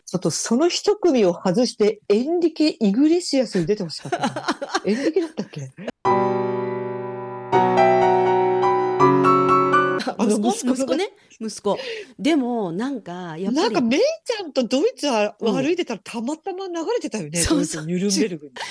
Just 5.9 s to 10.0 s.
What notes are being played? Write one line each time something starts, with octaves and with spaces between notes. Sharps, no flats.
B2 G3 G5 B5
B2 F#3 F#5 A#5
E5 G5
F#5 A#5
F#5 A#5
G5 B5
C#3 F#3 B5 D6
C#6 E6
C#6 E6
D6 F#6